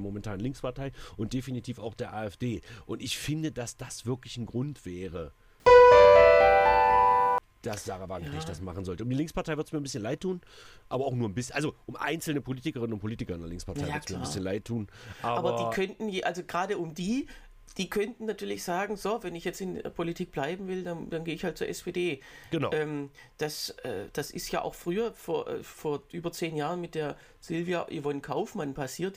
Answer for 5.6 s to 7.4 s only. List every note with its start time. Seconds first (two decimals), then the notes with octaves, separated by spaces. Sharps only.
5.66 B4
5.91 D5
6.15 E5
6.40 G5
6.65 A5
6.90 B5